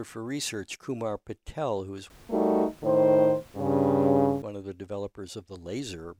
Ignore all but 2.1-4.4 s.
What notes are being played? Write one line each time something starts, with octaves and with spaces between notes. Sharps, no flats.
G3 A3 D#4 F#4 A#4
A2 D#3 C5
G2 C#3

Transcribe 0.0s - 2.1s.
for research kumar patel who was